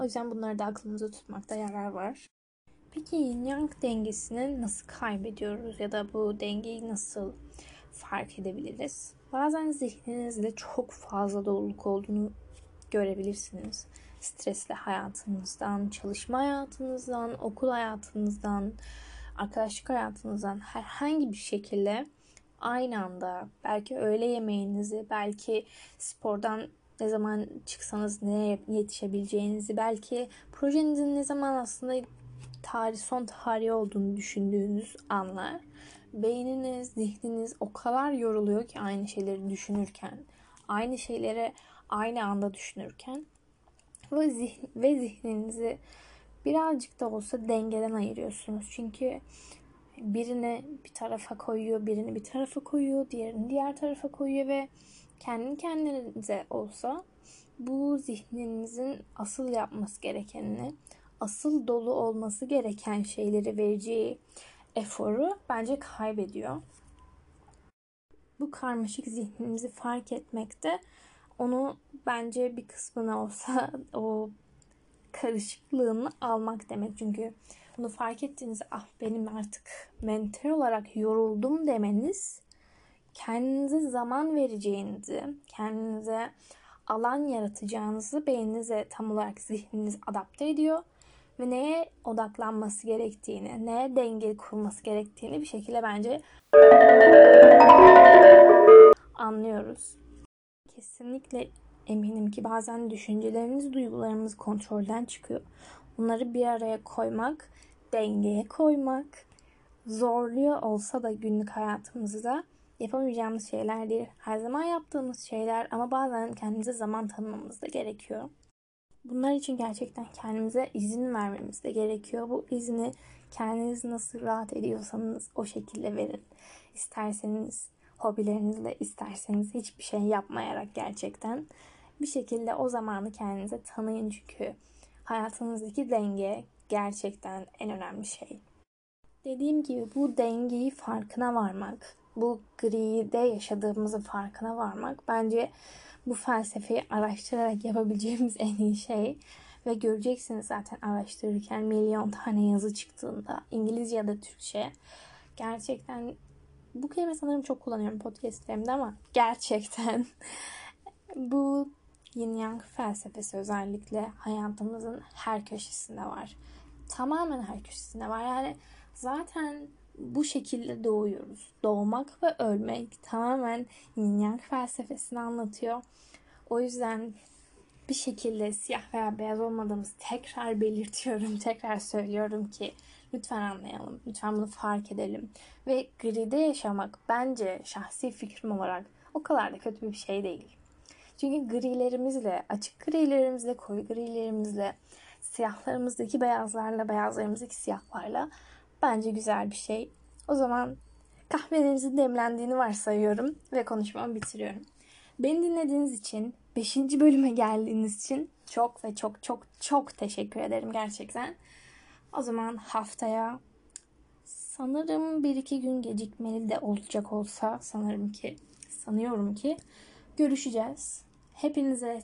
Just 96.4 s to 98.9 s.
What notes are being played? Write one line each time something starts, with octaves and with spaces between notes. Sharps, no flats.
A4 D5
E5
C#4 F5
E5
C5 F5
E5
E4
D5
B4 C#5
D5
C#4 D#5
F5
C#4 A#5
B5
F#4 F5
E5
C5 F5
E5
F4 D#5
D5
F4
G#4
A4